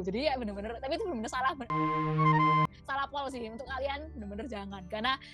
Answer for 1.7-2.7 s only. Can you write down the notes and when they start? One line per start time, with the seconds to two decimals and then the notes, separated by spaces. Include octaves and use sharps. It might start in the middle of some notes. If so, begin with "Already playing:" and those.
Already playing: D#3 C6
1.82 D#3
2.18 C#6
2.25 C6
2.33 A#5
2.39 C6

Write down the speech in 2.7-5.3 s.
salah pol sih. Untuk kalian bener-bener jangan. Karena